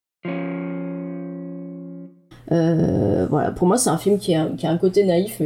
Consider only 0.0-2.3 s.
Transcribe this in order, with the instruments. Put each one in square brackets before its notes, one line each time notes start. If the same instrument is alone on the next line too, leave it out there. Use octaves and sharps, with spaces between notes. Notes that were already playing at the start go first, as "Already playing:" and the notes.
[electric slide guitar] F3 C#4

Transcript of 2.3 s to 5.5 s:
Euh, voilà, pour moi, c'est un film qui a, qui a un côté naïf, mais